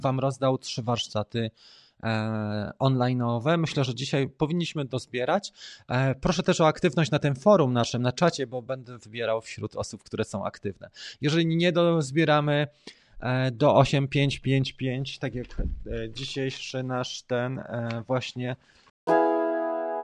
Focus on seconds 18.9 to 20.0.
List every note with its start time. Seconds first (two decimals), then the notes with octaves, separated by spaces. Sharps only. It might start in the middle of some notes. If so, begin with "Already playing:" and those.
19.07 B3 E4 G#4 F5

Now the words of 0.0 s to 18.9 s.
wam rozdał trzy warsztaty online'owe. Myślę, że dzisiaj powinniśmy dozbierać. E, proszę też o aktywność na tym forum naszym, na czacie, bo będę wybierał wśród osób, które są aktywne. Jeżeli nie dozbieramy E, do 8555, tak jak e, dzisiejszy nasz ten e, właśnie